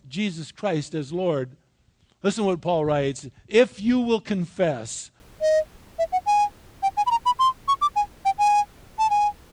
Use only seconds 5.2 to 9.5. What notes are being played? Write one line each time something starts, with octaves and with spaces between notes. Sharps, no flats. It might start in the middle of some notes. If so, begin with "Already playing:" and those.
D#5
E5
F#5
G#5
G5
G#5
B5
A#5
B5
C6
C#6
D6
G#5
G5
G#5
A5
G#5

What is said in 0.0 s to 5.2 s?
Jesus Christ as Lord. Listen to what Paul writes. If you will confess